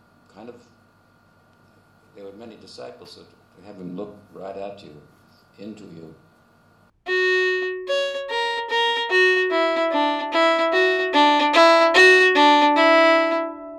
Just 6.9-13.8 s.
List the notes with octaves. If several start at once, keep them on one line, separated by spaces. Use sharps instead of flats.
F#4
C#5
A#4
A#4
F#4
E4
D4
E4
F#4
D4
E4
F#4
D4
E4